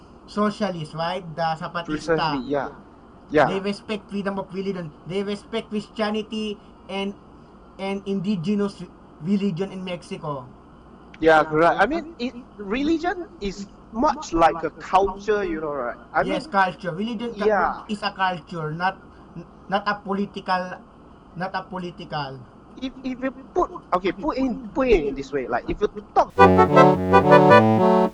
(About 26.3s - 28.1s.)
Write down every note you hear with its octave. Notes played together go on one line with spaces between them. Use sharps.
F#2 G4 B4
F#4 A4
D3 F#3
C5 E5
F#2
G4 B4
D3 F#3
B4 D5
A2 B4 D5
F#3 A3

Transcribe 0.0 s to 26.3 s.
socialists, right? The Zapatista. precisely, yeah, yeah. They respect freedom of religion. They respect Christianity and and indigenous religion in Mexico. Yeah, correct. I mean, it, religion is much like a culture, you know, right? I yes, mean, culture. Religion Yeah. is a culture, not not a political, not a political. if, if you put okay, put in put in this way, like if you talk